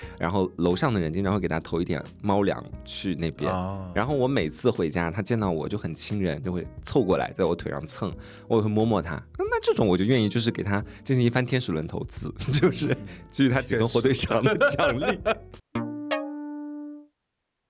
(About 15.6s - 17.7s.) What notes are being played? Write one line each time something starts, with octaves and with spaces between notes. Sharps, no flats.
A#2 D4
C#5 D#5 G#5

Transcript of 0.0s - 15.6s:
然后楼上的人经常会给它投一点猫粮去那边，然后我每次回家，它见到我就很亲人，就会凑过来在我腿上蹭，我也会摸摸它，那这种我就愿意就是给它进行一番天使轮投资， 就是给予它几根火腿肠的奖励，